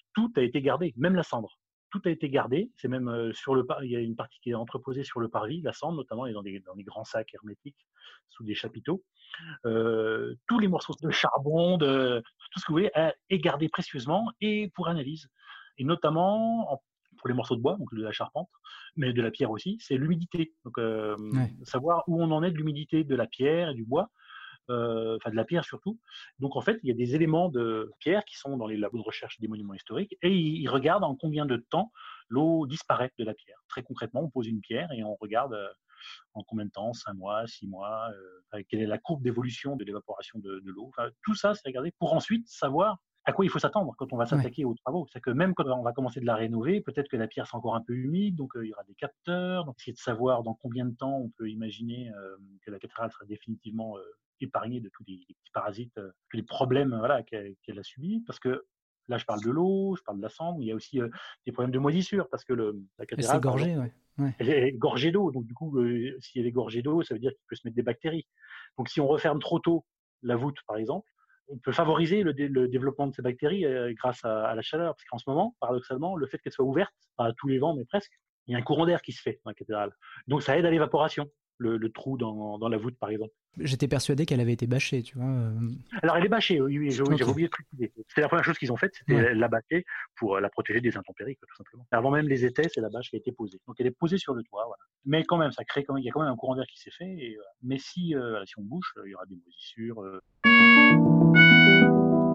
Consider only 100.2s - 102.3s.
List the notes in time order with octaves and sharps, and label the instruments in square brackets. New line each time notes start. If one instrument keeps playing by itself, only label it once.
[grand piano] A#3 [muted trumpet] C#5
[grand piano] A#3
D4
E3
E3
E3
[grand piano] E4 [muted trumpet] F#5
[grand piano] B3
G3
B3
G3
E4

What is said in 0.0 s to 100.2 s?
Tout a été gardé, même la cendre tout a été gardé. C'est même euh, sur le il y a une partie qui est entreposée sur le parvis, la cendre notamment, est dans des, dans des grands sacs hermétiques sous des chapiteaux. Euh, tous les morceaux de charbon, de tout ce que vous voulez, est gardé précieusement et pour analyse. Et notamment pour les morceaux de bois, donc de la charpente, mais de la pierre aussi, c'est l'humidité. Donc euh, savoir où on en est de l'humidité de la pierre et du bois euh, enfin de la pierre surtout. Donc en fait, il y a des éléments de pierre qui sont dans les labos de recherche des monuments historiques et ils, regardent en combien de temps l'eau disparaît de la pierre. Très concrètement, on pose une pierre et on regarde euh, en combien de temps, 5 mois, 6 mois, euh, quelle est la courbe d'évolution de l'évaporation de, de l'eau. Enfin, tout ça, c'est regardé pour ensuite savoir à quoi il faut s'attendre quand on va s'attaquer aux travaux. C'est que même quand on va commencer de la rénover, peut-être que la pierre c'est encore un peu humide, donc euh, il y aura des capteurs. Donc essayer de savoir dans combien de temps on peut imaginer euh, que la cathédrale sera définitivement épargnée de tous les, petits parasites, tous les problèmes voilà qu'elle a subis. Parce que là je parle de l'eau, je parle de la cendre, il y a aussi des problèmes de moisissure parce que le, la cathédrale, gorgée, ouais. elle est gorgée d'eau. Donc du coup, si elle est gorgée d'eau, ça veut dire qu'il peut se mettre des bactéries. Donc si on referme trop tôt la voûte, par exemple, on peut favoriser le, développement de ces bactéries euh, grâce à, la chaleur, parce qu'en ce moment, paradoxalement, le fait qu'elle soit ouverte, pas à tous les vents, mais presque, il y a un courant d'air qui se fait dans la cathédrale. Donc ça aide à l'évaporation le, trou dans, dans, la voûte, par exemple. J'étais persuadé qu'elle avait été bâchée, tu vois. Euh. Alors elle est bâchée, oui, oui j'ai oublié de préciser. C'est la première chose qu'ils ont faite, c'était la bâcher pour euh, la protéger des intempéries, tout simplement. Avant même les étais, c'est la bâche qui a été posée. Donc elle est posée sur le toit, voilà. Mais quand même, ça crée quand même, il y a quand même un courant d'air qui s'est fait. Et, mais si, euh, si on bouge, il y aura des moisissures,